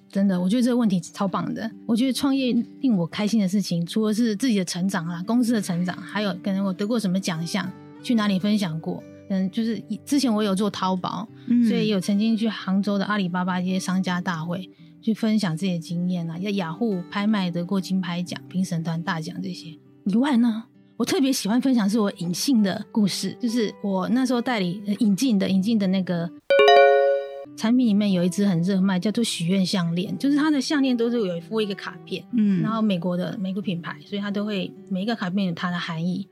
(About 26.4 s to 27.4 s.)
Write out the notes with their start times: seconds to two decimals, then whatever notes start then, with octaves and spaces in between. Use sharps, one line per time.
26.50 C#5
26.59 G#4
26.68 F5
26.77 C#5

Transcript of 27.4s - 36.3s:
产品里面有一支很热卖，叫做许愿项链，就是它的项链都是有附一个卡片，嗯，然后美国的美国品牌，所以它都会每一个卡片有它的含义。